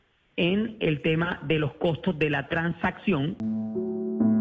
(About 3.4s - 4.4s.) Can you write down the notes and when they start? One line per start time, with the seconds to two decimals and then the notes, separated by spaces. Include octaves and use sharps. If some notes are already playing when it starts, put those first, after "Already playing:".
Already playing: A2
3.75 F#3
4.20 A2